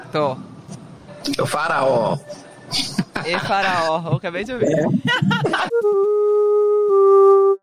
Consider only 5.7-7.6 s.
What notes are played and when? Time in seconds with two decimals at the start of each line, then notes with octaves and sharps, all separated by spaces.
5.71 A#4
5.82 G#4
5.93 G4
6.04 G#4
6.89 G4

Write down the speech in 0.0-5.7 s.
Tô. É o faraó. E faraó, eu acabei de ouvir. É.